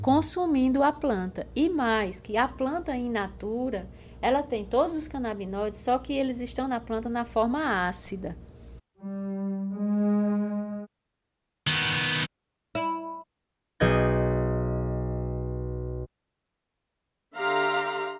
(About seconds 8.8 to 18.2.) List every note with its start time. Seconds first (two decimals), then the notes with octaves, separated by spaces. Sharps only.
8.99 G3
9.73 G#3
11.67 D#3 B3
12.75 E4
13.80 B1 G#4 D#5 G6 G#6
17.36 D3 G4 E5 F5 A#5 C6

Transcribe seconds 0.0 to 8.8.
Consumindo a planta. E mais, que a planta in natura ela tem todos os canabinoides, só que eles estão na planta na forma ácida.